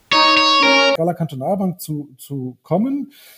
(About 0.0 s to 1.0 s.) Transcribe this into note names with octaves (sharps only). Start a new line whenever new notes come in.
D#4 C#5
C#5
C#4 A#4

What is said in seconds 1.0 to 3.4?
Galler Kantonalbank zu, zu kommen?